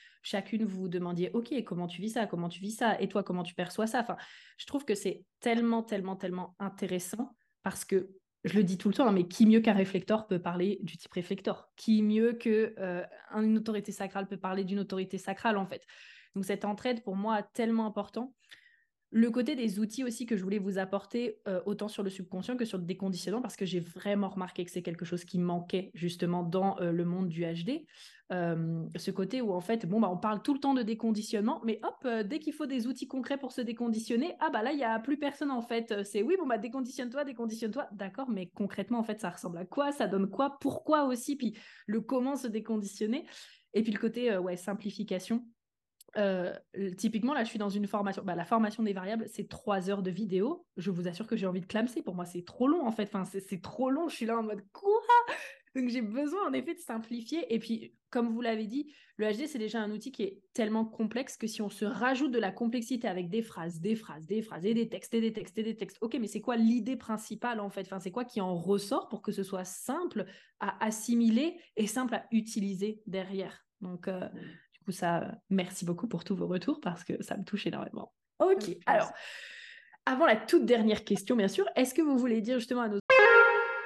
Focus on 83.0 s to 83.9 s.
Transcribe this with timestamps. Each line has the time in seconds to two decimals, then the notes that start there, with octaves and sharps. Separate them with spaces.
83.10 C5
83.19 G#4
83.25 A#4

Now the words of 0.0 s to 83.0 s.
chacune vous vous demandiez, OK, comment tu vis ça? Comment tu vis ça? Et toi, comment tu perçois ça? Enfin, je trouve que c'est tellement, tellement, tellement intéressant parce que je le dis tout le temps, hein, mais qui mieux qu'un réflecteur peut parler du type réflecteur? Qui mieux que euh, autorité sacrale peut parler d'une autorité sacrale, en fait? Donc, cette entraide, pour moi, est tellement important. Le côté des outils aussi que je voulais vous apporter, euh, autant sur le subconscient que sur le déconditionnement, parce que j'ai vraiment remarqué que c'est quelque chose qui manquait justement dans euh, le monde du HD. Euh, ce côté où en fait, bon, bah, on parle tout le temps de déconditionnement, mais hop, dès qu'il faut des outils concrets pour se déconditionner, ah bah là, il n'y a plus personne en fait. C'est oui, bon, bah déconditionne-toi, déconditionne-toi. D'accord, mais concrètement, en fait, ça ressemble à quoi? Ça donne quoi? Pourquoi aussi? Puis le comment se déconditionner? Et puis le côté, ouais, simplification euh, typiquement, là, je suis dans une formation. Bah, la formation des variables, c'est trois heures de vidéo. Je vous assure que j'ai envie de clamser. Pour moi, c'est trop long, en fait. Enfin, c'est trop long. Je suis là en mode quoi? Donc, j'ai besoin, en effet, de simplifier. Et puis, comme vous l'avez dit, le HD, c'est déjà un outil qui est tellement complexe que si on se rajoute de la complexité avec des phrases, des phrases, des phrases, et des textes, et des textes, et des textes, ok, mais c'est quoi l'idée principale, en fait? Enfin, c'est quoi qui en ressort pour que ce soit simple à assimiler et simple à utiliser derrière? Donc, euh, ça, merci beaucoup pour tous vos retours parce que ça me touche énormément. Ok, alors, avant la toute dernière question, bien sûr, est-ce que vous voulez dire justement à nos